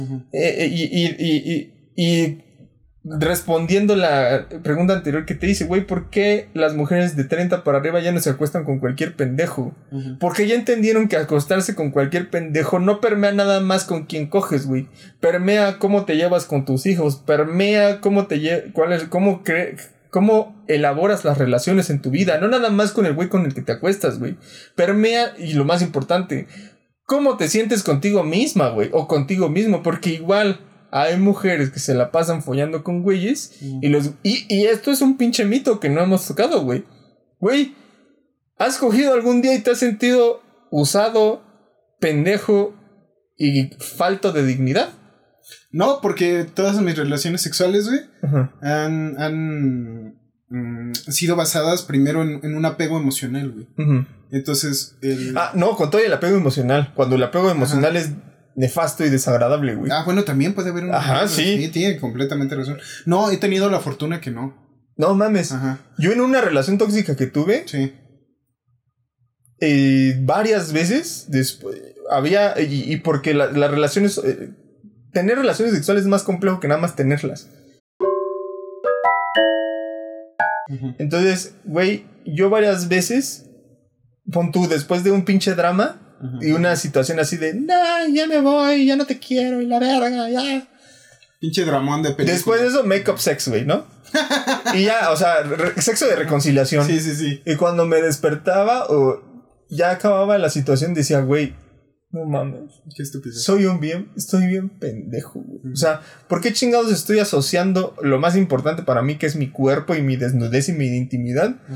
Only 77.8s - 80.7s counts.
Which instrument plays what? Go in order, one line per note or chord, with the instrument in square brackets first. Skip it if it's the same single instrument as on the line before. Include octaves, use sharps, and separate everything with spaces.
[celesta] F#4 G4 D5 C6
B4 D5 D#6 G#6
F5 G5 B5 E6 B6
E4 C#5 E5 G#6 A#6 F#7
D#5 F5 G#5 A5 F#6 G#6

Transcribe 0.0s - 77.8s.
Eh, eh, y, y, y, y, y respondiendo la pregunta anterior que te dice, güey, ¿por qué las mujeres de 30 para arriba ya no se acuestan con cualquier pendejo? Porque ya entendieron que acostarse con cualquier pendejo no permea nada más con quien coges, güey. Permea cómo te llevas con tus hijos, permea cómo te lle cuál es, cómo cre cómo elaboras las relaciones en tu vida, no nada más con el güey con el que te acuestas, güey. Permea, y lo más importante, cómo te sientes contigo misma, güey, o contigo mismo, porque igual hay mujeres que se la pasan follando con güeyes y los y, y, esto es un pinche mito que no hemos tocado, güey. Güey, ¿has cogido algún día y te has sentido usado, pendejo y falto de dignidad? No, porque todas mis relaciones sexuales, güey, han, han mm, sido basadas primero en, en un apego emocional, güey. Entonces, el... Ah, no, con todo el apego emocional. Cuando el apego emocional es nefasto y desagradable, güey. Ah, bueno, también puede haber un... Ajá, sí. Sí, tiene completamente razón. No, he tenido la fortuna que no. No mames. Ajá. Yo en una relación tóxica que tuve, Sí. eh, varias veces después había y, y porque la- las relaciones eh, tener relaciones sexuales es más complejo que nada más tenerlas